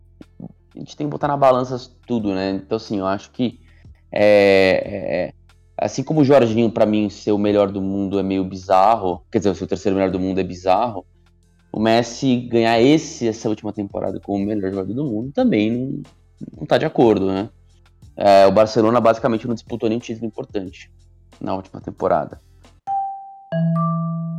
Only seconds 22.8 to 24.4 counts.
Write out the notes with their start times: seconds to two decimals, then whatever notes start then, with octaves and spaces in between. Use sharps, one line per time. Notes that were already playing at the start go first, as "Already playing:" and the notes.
22.87 G5
23.52 E3
23.76 D6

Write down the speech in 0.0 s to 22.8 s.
A gente tem que botar na balança tudo, né? Então, assim, eu acho que. É, é, assim como o Jorginho, pra mim, ser o melhor do mundo é meio bizarro, quer dizer, ser o terceiro melhor do mundo é bizarro, o Messi ganhar esse, essa última temporada como o melhor jogador do mundo também não, não tá de acordo, né? É, o Barcelona basicamente não disputou nenhum título importante na última temporada.